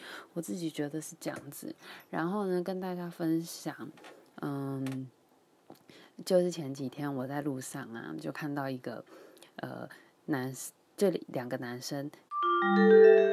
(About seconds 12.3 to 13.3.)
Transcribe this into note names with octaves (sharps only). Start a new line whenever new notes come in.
D6
F4
G3
A4
G4
E5
G#4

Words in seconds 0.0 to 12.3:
我自己觉得是这样子。然后呢，跟大家分享，嗯，就是前几天我在路上啊，就看到一个呃男，这里两个男生。